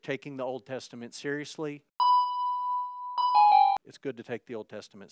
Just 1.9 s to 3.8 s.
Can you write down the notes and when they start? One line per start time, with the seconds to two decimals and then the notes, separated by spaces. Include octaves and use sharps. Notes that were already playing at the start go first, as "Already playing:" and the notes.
2.00 B5
3.18 B5
3.35 G#5
3.52 G5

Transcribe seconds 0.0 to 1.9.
taking the Old Testament seriously.